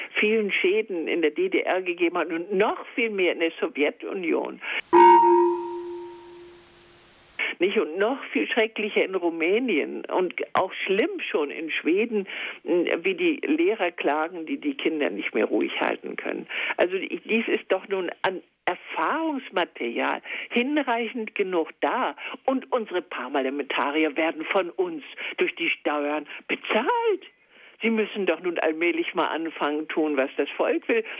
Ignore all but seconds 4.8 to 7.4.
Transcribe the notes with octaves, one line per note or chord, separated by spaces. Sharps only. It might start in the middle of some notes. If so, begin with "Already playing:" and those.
F4 A5 A#5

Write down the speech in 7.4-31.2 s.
Nicht? Und noch viel schrecklicher in Rumänien und auch schlimm schon in Schweden, wie die Lehrer klagen, die die Kinder nicht mehr ruhig halten können. Also dies ist doch nun an Erfahrungsmaterial hinreichend genug da und unsere Parlamentarier werden von uns durch die Steuern bezahlt. Sie müssen doch nun allmählich mal anfangen tun, was das Volk will.